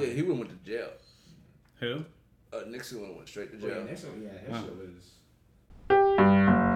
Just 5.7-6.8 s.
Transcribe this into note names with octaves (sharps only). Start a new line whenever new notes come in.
G4
G2
F#1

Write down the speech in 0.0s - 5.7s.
yeah, he would have went to jail. Who? Uh, Nixon would have went straight to Well, yeah, jail. Nixon, yeah, his Huh. shit was.